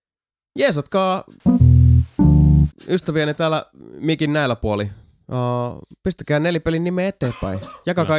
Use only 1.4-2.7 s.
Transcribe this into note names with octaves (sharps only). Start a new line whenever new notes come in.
F#3 A#3 B3
E2 B2
D2 F3 G3 D4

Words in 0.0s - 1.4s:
jeesatkaa